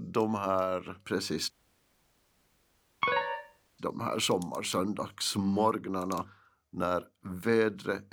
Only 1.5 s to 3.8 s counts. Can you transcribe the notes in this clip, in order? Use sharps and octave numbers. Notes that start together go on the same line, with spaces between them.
B4 C#5 D5 A#5 C#6